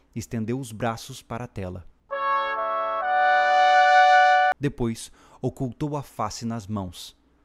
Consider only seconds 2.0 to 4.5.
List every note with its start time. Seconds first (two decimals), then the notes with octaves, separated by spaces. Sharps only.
2.12 A3 D4 F#4 A4 C#5
2.56 C#5 E5
3.00 G#3 B3 E4 D5 F#5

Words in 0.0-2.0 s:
estendeu os braços para a tela.